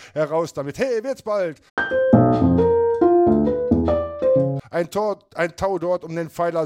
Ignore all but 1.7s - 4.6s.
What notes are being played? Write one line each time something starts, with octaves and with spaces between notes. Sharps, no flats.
G6
C5
B1
F2
A#4
F4
D2
B4
E2
D5
C5
C#3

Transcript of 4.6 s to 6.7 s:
Ein, Tor, ein Tau dort um den Pfeiler.